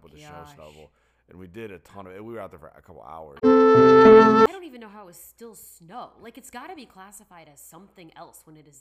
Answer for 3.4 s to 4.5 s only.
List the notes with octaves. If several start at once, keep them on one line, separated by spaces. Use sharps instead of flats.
C4 A4
C3
A3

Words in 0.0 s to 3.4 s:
with a snow gosh. shovel. And we did a ton of it. We were out there for a couple hours.